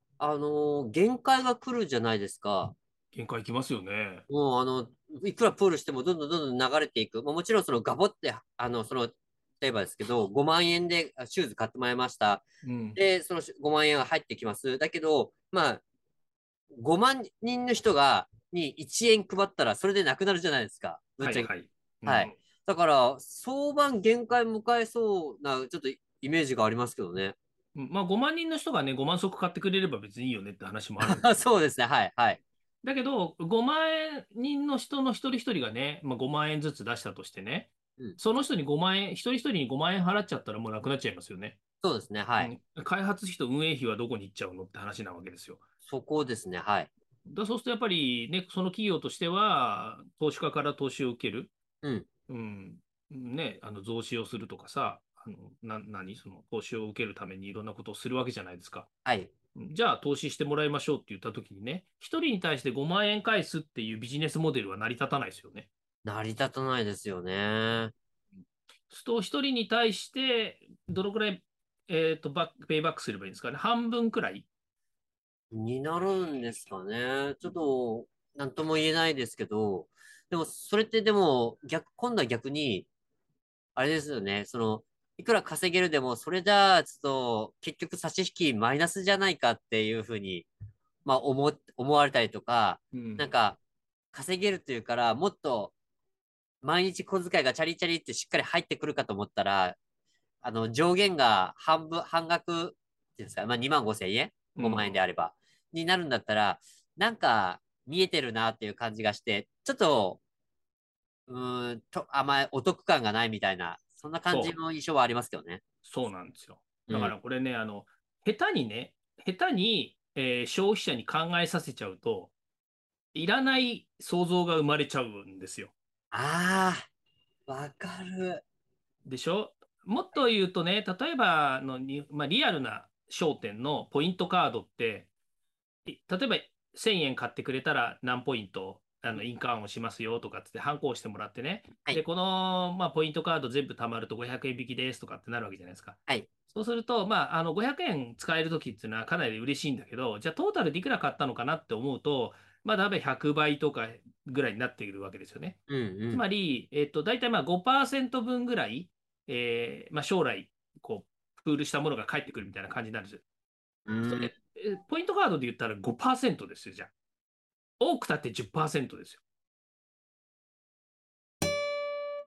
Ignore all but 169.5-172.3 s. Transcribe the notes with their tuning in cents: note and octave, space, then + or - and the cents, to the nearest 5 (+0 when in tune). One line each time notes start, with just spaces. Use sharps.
D5 -25